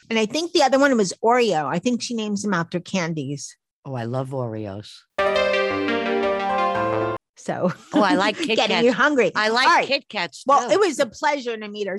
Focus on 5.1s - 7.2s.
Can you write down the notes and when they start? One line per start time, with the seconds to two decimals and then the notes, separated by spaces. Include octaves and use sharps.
5.18 G3 D5
5.26 D#5
5.35 C5 D5
5.53 G4
5.70 G2
5.88 A#3
6.06 G3
6.23 G3 D5
6.40 G3
6.49 C5
6.58 F4
6.75 A2 C5
6.93 A2
7.01 F4